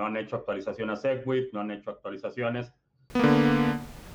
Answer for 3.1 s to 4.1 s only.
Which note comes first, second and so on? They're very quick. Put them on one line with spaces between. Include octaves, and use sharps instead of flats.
B3 A#3 D3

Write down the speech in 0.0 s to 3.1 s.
han hecho actualización a Segwit, no han hecho actualizaciones.